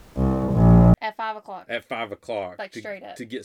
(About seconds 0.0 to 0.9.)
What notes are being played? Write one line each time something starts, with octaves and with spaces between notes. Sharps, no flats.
C2
A#1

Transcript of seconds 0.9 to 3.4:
At five o'clock. at five o'clock Like to, straight up. to get